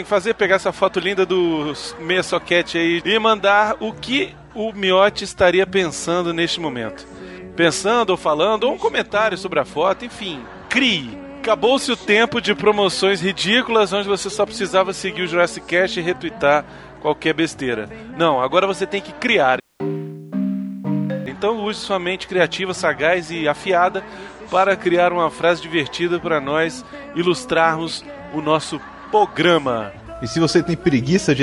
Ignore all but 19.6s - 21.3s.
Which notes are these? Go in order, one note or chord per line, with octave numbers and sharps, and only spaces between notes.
D#3 A3 D4 G4
G3 C4
D3 G3 D4
C5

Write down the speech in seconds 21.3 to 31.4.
Então use sua mente criativa, sagaz e afiada para criar uma frase divertida para nós ilustrarmos o nosso programa. E se você tem preguiça de